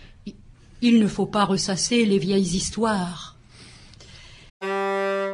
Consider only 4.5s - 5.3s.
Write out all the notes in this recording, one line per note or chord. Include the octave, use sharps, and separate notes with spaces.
G3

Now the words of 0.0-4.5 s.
Il ne faut pas ressasser les vieilles histoires.